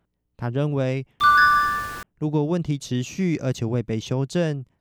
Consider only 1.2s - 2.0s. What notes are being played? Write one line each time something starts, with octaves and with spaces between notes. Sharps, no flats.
D6 F#6
G#6 A6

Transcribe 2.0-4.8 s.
如果问题持续而且未被修正，